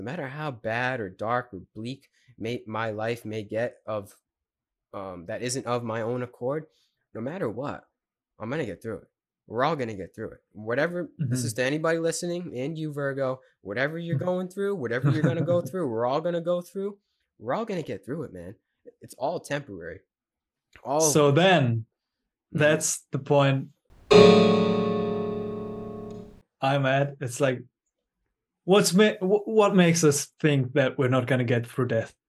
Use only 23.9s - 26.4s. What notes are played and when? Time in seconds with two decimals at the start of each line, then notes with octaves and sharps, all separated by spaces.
24.11 A2 D3 F3 F#3 G#3 A3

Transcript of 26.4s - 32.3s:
I'm at. It's like, what's ma- what makes us think that we're not going to get through death?